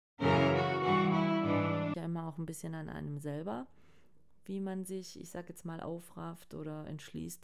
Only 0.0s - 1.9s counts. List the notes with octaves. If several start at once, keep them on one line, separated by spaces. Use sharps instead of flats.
F#2 C#3 E3 A#4
F#4
G2 E3 F#4
E4
G#2 E3 D4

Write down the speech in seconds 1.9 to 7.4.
ja immer auch ein bisschen an einem selber, wie man sich, ich sage jetzt mal, aufrafft oder entschließt,